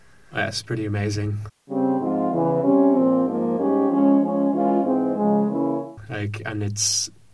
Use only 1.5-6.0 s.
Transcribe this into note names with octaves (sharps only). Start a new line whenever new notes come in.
C#3 G3 C4
G#2 F3 C4 F4
E2 C#3 E3
C3 G3 C#4
A#2 F3 C4
G#2 F3 A#3
G#2 G3 C#4 G4
F3 G#3 C#4
F3 G#3 C#4
E3 G#3 C#4 F4
G#2 E3 G#3 C4
C#3 F3 G#3
C#3 E3 A#3 C#4 E4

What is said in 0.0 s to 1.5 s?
Yeah, it's pretty amazing.